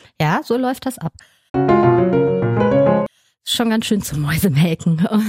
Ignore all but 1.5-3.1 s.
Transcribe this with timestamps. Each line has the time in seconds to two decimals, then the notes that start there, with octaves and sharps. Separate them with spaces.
1.54 C#3 F#4
1.68 G#3 F4
1.83 B2 F4
1.98 F#3
2.12 C#3 A#4
2.27 F#3
2.42 A#2
2.56 G#3 B4
2.71 C#3 C#5
2.86 F3 G#3